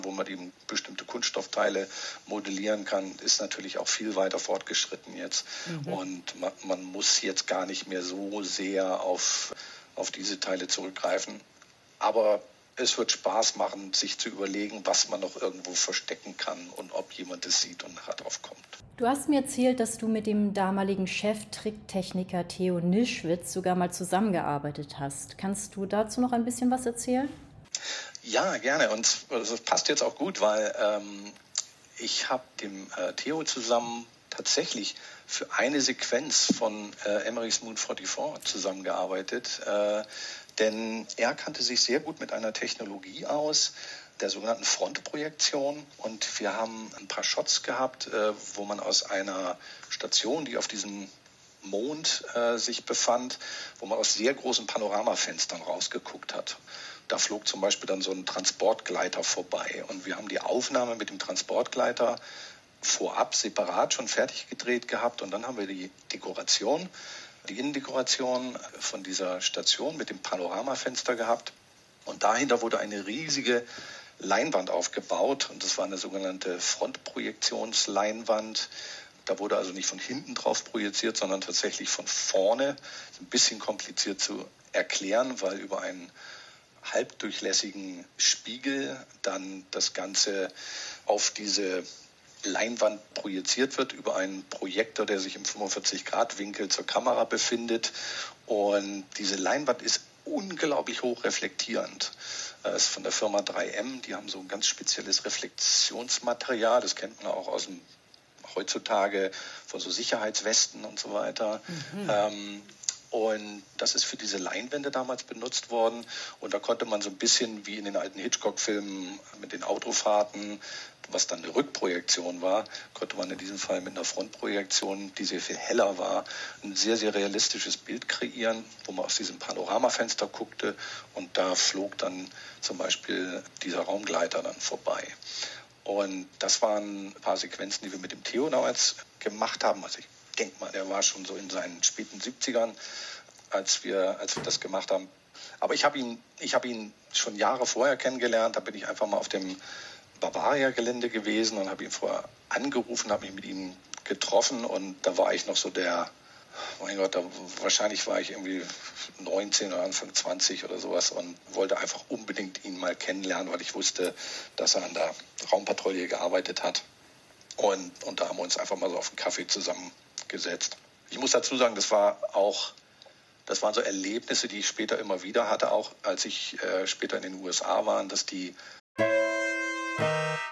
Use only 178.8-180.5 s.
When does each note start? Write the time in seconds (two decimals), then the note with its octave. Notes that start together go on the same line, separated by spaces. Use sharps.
178.98 E4 C5 C#5 E5
179.98 D#3 D#4 G4 B4 D#5 E5